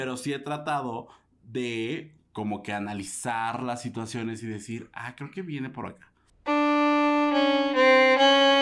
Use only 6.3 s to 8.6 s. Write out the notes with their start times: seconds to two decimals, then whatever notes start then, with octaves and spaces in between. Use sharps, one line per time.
6.46 D4
7.33 C#4
7.75 C4
8.18 C#4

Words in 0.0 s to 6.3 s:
Pero sí he tratado de como que analizar las situaciones y decir, ah, creo que viene por acá.